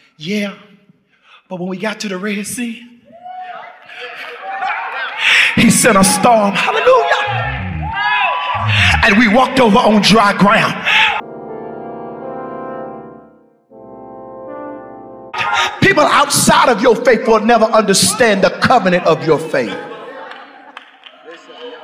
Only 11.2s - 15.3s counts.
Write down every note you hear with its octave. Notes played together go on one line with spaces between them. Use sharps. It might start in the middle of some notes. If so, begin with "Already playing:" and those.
Already playing: D2 C3 E3 A#3
A4
C4
C2 A#2 A3 C4
D4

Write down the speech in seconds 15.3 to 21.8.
People outside of your faith will never understand the covenant of your faith.